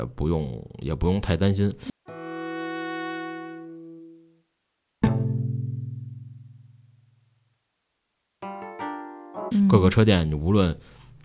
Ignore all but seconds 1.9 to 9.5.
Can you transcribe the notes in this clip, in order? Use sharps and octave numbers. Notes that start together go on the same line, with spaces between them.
E3 F#4
A2 C3 A3
G3 F4
A4
D4 G4 A#4
F#3 G#3 E4